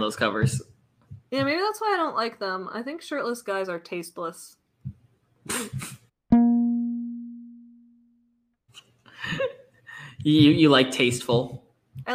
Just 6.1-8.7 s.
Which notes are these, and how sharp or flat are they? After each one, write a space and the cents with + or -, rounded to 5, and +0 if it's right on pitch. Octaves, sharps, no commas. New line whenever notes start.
A#3 +30